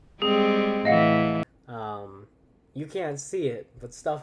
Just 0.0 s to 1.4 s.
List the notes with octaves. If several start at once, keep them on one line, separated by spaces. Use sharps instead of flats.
G3 G#3 C4 G#4
A2 E3 D#5 F5 F#5